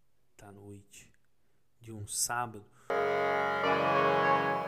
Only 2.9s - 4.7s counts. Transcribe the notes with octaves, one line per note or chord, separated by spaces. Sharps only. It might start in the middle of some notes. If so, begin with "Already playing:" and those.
Already playing: F#2 C#3 G#3
F#2 C#3 E3 G#3 D5
C#5
C#5